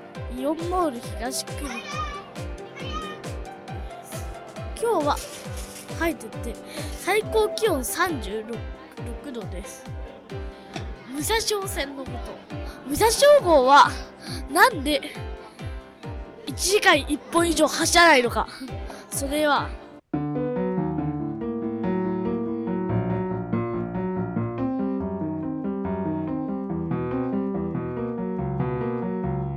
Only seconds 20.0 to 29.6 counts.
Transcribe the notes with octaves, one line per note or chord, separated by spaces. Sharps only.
D3
B3
F#3
D#2
D3
A2
A#3
A2
F#3
A2
A#3
A2
F#3
A#1
F#3
A#1
A#2
A#1
F#3
A#1
A#2
C4
G3
F#2
D#3
C4
G3
F#2
D#3
C4
G3
E2
B2
C4
G3
E2
B2
A#3
F#3
C#2
B2
A#3
F#3
C#2